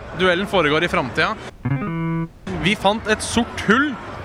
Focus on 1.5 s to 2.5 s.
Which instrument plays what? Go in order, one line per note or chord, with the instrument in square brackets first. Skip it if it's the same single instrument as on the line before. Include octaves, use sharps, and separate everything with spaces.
[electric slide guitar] B2
C#3
C4
G#3
E3